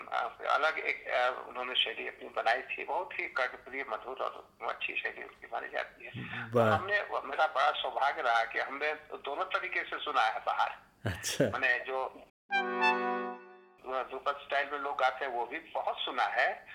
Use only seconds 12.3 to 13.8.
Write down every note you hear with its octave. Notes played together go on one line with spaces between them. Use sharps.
G3 B3 F#4 G5
A5